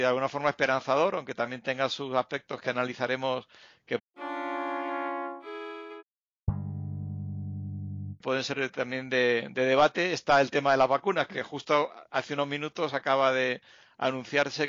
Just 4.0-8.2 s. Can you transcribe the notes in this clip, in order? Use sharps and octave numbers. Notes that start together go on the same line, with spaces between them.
C#4 D4 F4
E4 G#4
G2 D3 G3 G#3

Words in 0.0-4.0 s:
de alguna forma esperanzador, aunque también tenga sus aspectos que analizaremos que